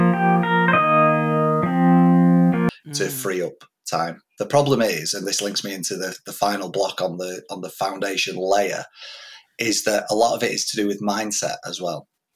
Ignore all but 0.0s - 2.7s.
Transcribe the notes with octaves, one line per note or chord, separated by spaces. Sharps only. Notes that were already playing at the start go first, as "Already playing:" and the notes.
Already playing: F3 A#3
G4
A#4
C5
D#3 A#3 D#5
F3 C4
F3 A#3